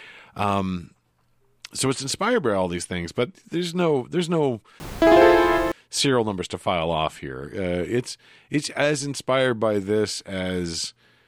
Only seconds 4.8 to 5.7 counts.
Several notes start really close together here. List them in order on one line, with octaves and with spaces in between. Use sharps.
E4 G#4 F4 C5 A4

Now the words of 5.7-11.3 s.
serial numbers to file off here. Uh, it's it's as inspired by this as